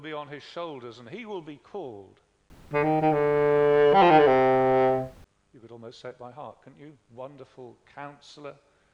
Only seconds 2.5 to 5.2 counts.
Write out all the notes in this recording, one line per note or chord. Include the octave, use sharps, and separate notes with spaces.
D3
D#3
D#3
D3
G3
F3
D#3
D3
C3